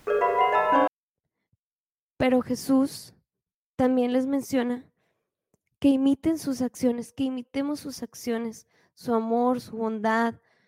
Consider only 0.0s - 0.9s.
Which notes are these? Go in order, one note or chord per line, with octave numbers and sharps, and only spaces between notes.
G#4 A#4 B4 D5
G4 B4 F5 B5
F#5 C6
D#5 G5 A5 B5 E6
C#4 D4 C5 D5 G#5 C#6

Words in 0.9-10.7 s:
Pero Jesús también les menciona que imiten sus acciones, que imitemos sus acciones, su amor, su bondad,